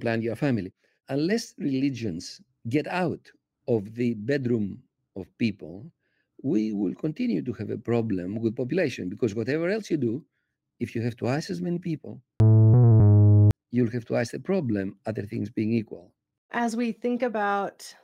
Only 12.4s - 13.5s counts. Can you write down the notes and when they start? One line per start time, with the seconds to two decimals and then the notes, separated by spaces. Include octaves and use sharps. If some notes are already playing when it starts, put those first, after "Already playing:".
Already playing: A2
12.73 B2
12.83 A#2
12.91 A2
13.00 G#2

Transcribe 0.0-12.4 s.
plan your family. Unless religions get out of the bedroom of people, we will continue to have a problem with population because whatever else you do, if you have twice as many people,